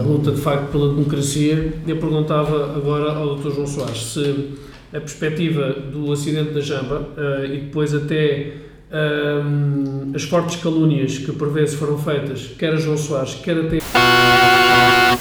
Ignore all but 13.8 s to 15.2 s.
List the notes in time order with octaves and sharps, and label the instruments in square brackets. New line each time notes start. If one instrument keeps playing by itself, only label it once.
[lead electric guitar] B3 F#4 [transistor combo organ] F4 F#5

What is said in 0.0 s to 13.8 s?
A luta, de facto, pela democracia. Eu perguntava agora ao Dr. João Soares se a perspectiva do acidente da Jamba uh, e depois até um, as fortes calúnias que por vezes foram feitas, quer a João Soares, quer até